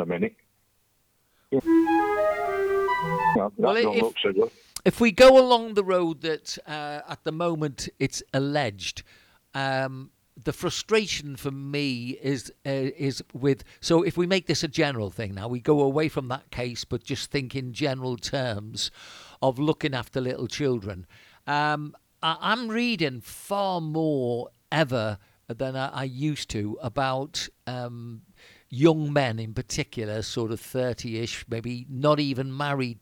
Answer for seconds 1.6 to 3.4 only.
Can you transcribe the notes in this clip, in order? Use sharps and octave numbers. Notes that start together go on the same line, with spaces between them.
E4
G#5
G#4
D#5
F5
G4
G4
B5
E3
A5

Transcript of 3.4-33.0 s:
know, that Well, don't if- look so good. if we go along the road that uh, at the moment it's alleged, um, the frustration for me is uh, is with. So if we make this a general thing now, we go away from that case, but just think in general terms of looking after little children. Um, I, I'm reading far more ever than I, I used to about um, young men in particular, sort of 30 ish, maybe not even married